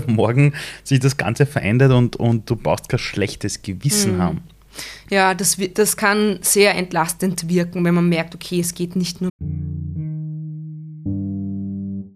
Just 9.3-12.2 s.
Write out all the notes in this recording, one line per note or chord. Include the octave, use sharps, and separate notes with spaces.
F2 D3
D#3
G2